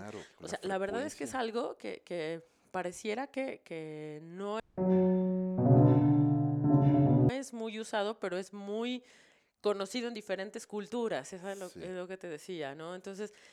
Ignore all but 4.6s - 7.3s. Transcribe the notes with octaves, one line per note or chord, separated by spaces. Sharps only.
F#3
B2
C#3
D3
D3
C#3
D3
C#3
B2